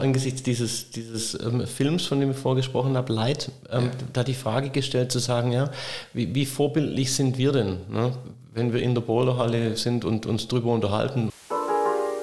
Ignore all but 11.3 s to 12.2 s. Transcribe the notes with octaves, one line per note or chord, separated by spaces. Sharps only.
A#3 D4 F4 A4 B4
G#4 A#4
F4 G4